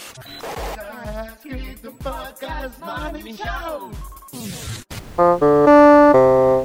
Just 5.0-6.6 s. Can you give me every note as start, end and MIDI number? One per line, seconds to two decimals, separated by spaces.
5.18 5.33 53
5.41 5.66 50
5.67 6.09 62
6.14 6.60 48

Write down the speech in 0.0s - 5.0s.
Escrit un podcast Morning Show.